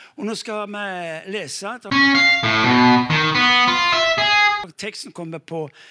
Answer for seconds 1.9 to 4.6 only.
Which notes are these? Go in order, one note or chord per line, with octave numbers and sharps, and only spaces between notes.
C#4
F5
A2
B2
D#3
B3
F4
E5
G#4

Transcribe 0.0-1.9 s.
og nå skal vi lese.